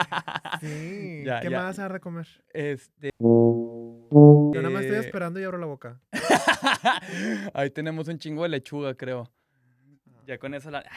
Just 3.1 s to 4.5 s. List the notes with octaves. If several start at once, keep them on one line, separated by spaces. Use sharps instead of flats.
A#2
D3